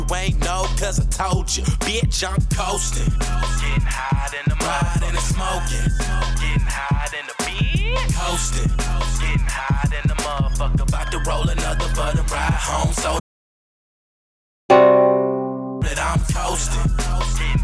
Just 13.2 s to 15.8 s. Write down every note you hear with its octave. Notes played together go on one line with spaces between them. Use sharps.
C3 G3 C4 F#4